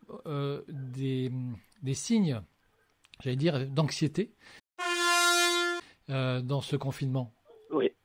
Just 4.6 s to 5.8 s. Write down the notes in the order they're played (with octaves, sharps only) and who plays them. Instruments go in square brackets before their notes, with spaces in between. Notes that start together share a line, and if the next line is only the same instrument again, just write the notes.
[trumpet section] F4